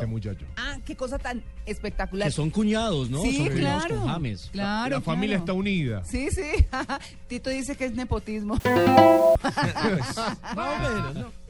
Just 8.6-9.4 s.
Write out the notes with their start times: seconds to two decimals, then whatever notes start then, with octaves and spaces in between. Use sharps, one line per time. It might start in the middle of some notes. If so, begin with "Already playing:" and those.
8.65 B3
8.76 F3
8.87 C4
8.97 E4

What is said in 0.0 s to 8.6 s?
ese muchacho. Ah, qué cosa tan espectacular. Que son cuñados, ¿no? Sí, claro. con James. Claro, la familia claro. está unida. Sí, sí. Tito dice que es nepotismo.